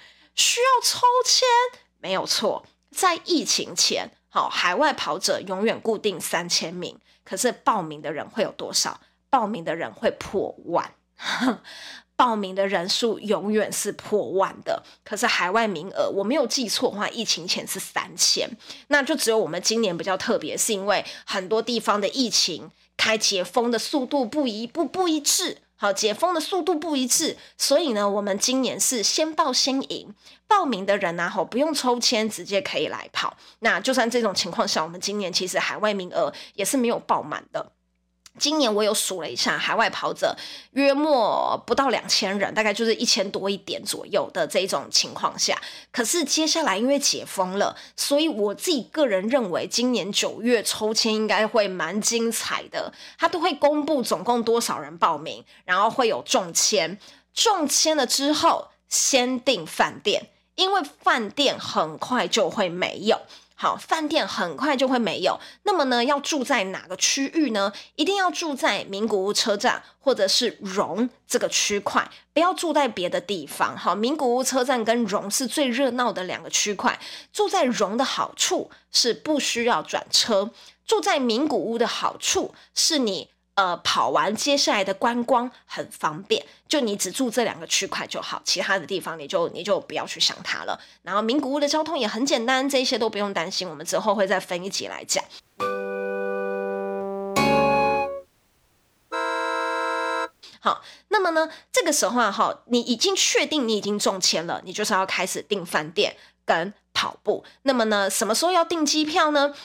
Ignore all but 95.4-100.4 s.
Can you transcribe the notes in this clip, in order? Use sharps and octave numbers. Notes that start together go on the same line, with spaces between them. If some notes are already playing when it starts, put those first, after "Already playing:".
G3 B4 D6
D2 A3 C#4 C#5 G#5
E4 A#4 C5 E6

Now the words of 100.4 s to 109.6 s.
好，那么呢，这个时候啊，哈，你已经确定你已经中签了，你就是要开始订饭店跟。跑步，那么呢，什么时候要订机票呢？